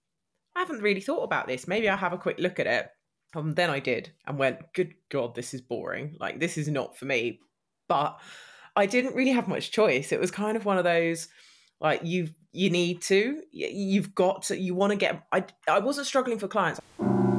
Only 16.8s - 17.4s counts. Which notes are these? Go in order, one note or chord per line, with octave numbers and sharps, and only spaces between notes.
C2 B2 G3 D4 F4